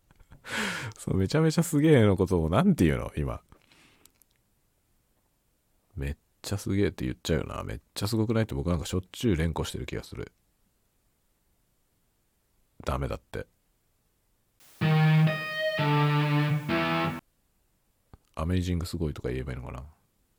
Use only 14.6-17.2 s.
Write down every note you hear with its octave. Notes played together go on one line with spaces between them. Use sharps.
D#3
D#5
D3
E2 E3